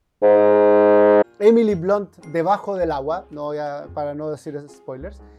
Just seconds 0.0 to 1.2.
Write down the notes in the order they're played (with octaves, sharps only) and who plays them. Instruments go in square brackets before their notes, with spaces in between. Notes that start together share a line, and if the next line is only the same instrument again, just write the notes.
[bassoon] G#2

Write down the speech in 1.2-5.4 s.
Emily Blunt debajo del agua, no para no decir spoilers,